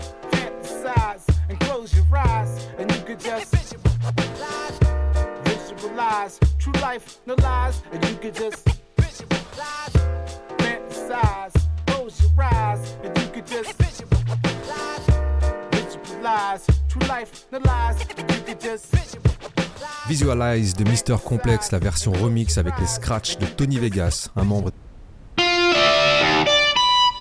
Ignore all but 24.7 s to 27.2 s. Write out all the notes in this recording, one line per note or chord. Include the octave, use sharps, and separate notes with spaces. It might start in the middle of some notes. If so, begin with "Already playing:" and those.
F4
D5 E5
D#2
D5
B5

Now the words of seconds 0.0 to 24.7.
fantasize, and close your eyes, and you could just visualize, visualize, true life, no lies, and you can just visualize, fantasize, close your eyes, and you can just visualize, visualize, true life, no lies, and you can just visualize. Visualize de Mister Complex, la version remix avec les scratchs de Tony Vegas, un membre